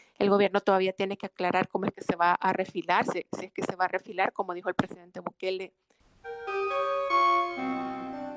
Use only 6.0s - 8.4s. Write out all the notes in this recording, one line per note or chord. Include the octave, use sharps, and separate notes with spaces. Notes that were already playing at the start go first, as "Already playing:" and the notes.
A#4 G5
G4 D#6
C#5
F4 C#6
B2 C4
D4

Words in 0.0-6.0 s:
El gobierno todavía tiene que aclarar cómo es que se va a refilar, si, si es que se va a refilar, como dijo el presidente Bukele